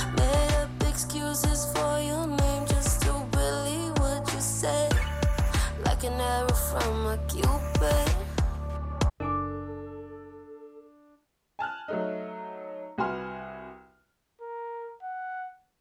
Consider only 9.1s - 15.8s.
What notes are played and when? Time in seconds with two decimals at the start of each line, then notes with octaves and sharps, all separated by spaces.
9.20 F#1 D4 A4 A#4 G#5 D6
11.59 G#5 A5 F6 F#6
11.88 F#3 A3 D#4
12.98 C2 F#4 B4 G#5 C6 F6
14.41 A#4
15.03 F#5